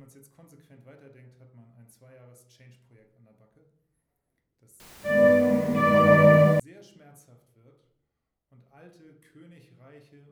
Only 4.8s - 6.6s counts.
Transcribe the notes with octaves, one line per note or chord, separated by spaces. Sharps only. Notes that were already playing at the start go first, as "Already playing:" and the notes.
G2 D#3 G#3 B3 D5
G2 D#3 G#3 B3 D5